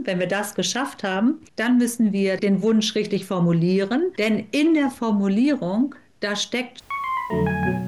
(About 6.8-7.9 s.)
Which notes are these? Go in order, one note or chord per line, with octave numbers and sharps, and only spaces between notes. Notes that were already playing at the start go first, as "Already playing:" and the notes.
C#6
C6
B5
F2 D3 F#3 A3 A#5
G#5
B2 F#3 G#5